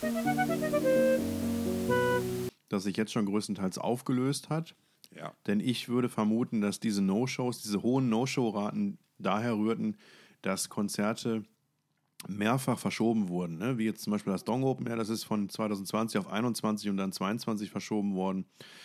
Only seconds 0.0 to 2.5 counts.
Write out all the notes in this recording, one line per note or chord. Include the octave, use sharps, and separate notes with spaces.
A#3 D#5
E5
D3 F#5
F#5
F#3 E5
D#5
D#4 D5
C5
A#3
F#2
A#3
F#3
B2 B4
F#3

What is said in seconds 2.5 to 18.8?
dass sich jetzt schon größtenteils aufgelöst hat. Ja. Denn ich würde vermuten, dass diese No-Shows, diese hohen No-Show-Raten daher rührten, dass Konzerte mehrfach verschoben wurden. Ne? Wie jetzt zum Beispiel das Dong Open Air, das ist von 2020 auf 21 und dann 22 verschoben worden.